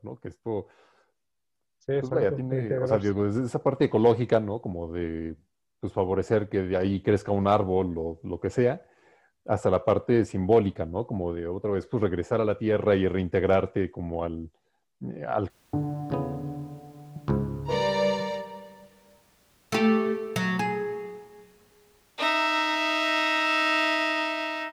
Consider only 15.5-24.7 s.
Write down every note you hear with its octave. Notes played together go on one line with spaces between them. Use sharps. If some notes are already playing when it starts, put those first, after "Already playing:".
D3
E2 C#3 B3
C#2 G#2
G3 A#4 B4 D5 A#5
A3 G4
F#3
G#4
D#4 E5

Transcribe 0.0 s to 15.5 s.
¿no? Que esto, Sí, pues vaya, tiene, o sea, esa parte ecológica, ¿no? Como de pues, favorecer que de ahí crezca un árbol o lo que sea, hasta la parte simbólica, ¿no? Como de otra vez, pues regresar a la tierra y reintegrarte como al, al